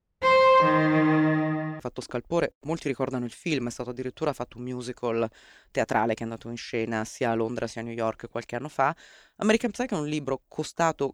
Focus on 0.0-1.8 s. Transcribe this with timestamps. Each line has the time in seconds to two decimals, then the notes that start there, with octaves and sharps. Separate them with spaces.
0.22 C5
0.64 D#3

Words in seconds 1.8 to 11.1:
fatto scalpore, molti ricordano il film, è stato addirittura fatto un musical teatrale che è andato in scena sia a Londra sia a New York qualche anno fa. American Psycho è un libro costato,